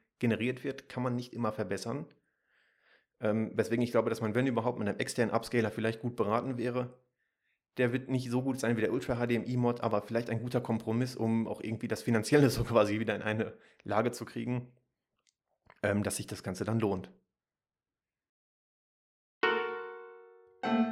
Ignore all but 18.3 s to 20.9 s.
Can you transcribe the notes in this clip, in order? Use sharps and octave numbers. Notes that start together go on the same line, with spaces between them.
F#4 A4 A#4 C6
A3 A#3 A4 C5 F#5